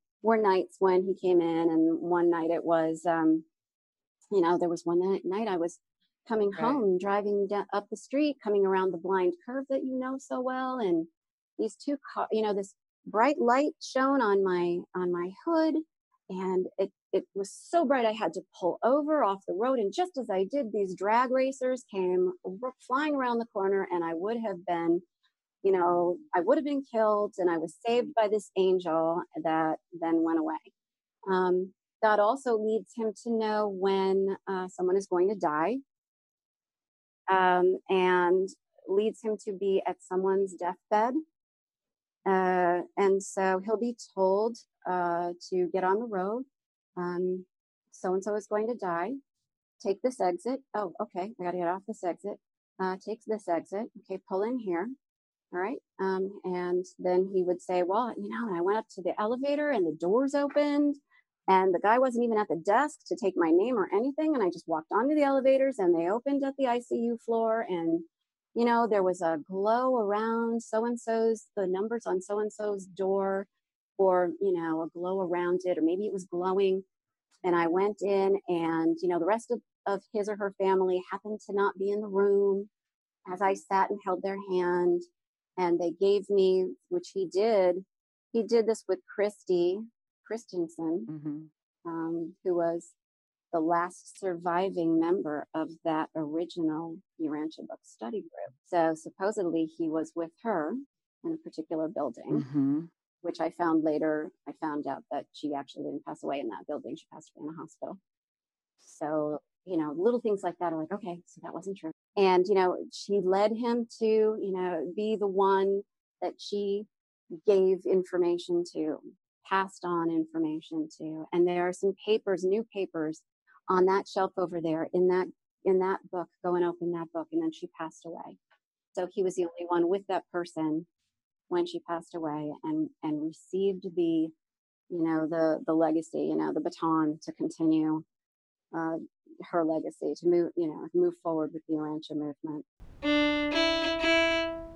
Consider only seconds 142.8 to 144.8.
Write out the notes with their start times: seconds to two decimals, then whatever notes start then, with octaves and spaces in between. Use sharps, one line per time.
143.04 D4
143.52 E4
144.01 E4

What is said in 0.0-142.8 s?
were nights when he came in, and one night it was, um, you know, there was one night, night I was coming Right. home, driving down, up the street, coming around the blind curve that you know so well, and these two car, you know, this bright light shone on my on my hood, and it it was so bright I had to pull over off the road. And just as I did, these drag racers came flying around the corner, and I would have been, you know, I would have been killed, and I was saved by this angel that then went away. Um, God also leads him to know when uh, someone is going to die um, and leads him to be at someone's deathbed. Uh, and so he'll be told uh, to get on the road. So and so is going to die. Take this exit. Oh, okay. I got to get off this exit. Uh, take this exit. Okay, pull in here. All right. Um, and then he would say, Well, you know, I went up to the elevator and the doors opened and the guy wasn't even at the desk to take my name or anything. And I just walked onto the elevators and they opened at the ICU floor. And, you know, there was a glow around so and so's, the numbers on so and so's door, or, you know, a glow around it, or maybe it was glowing. And I went in and, you know, the rest of, of his or her family happened to not be in the room as I sat and held their hand. And they gave me, which he did, he did this with Christy Christensen, hmm um, who was the last surviving member of that original Urantia book study group. So supposedly he was with her in a particular building, hmm which I found later. I found out that she actually didn't pass away in that building. She passed away in a hospital. So, you know, little things like that are like, okay, so that wasn't true. And, you know, she led him to, you know, be the one that she gave information to, passed on information to. And there are some papers, new papers on that shelf over there in that in that book. Go and open that book. And then she passed away. So he was the only one with that person when she passed away and and received the you know the the legacy you know the baton to continue uh, her legacy to move you know move forward with the Urantia movement.